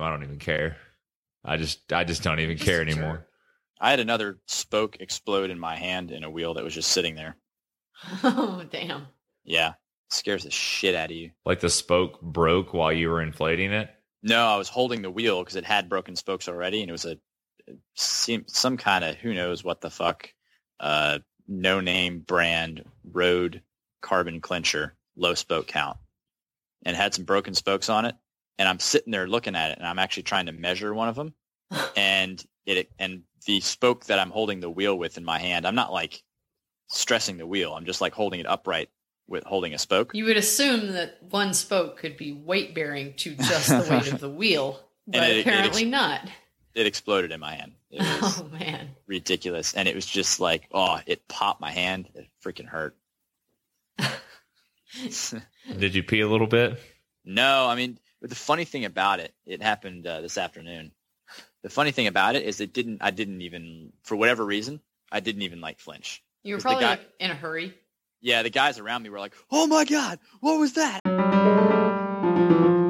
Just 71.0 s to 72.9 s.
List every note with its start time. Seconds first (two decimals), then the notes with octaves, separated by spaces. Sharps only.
71.05 F#3
71.18 G3
71.32 G3
71.45 G#3
71.57 A3
71.70 G3
72.23 F3
72.36 F3
72.50 E3
72.62 F3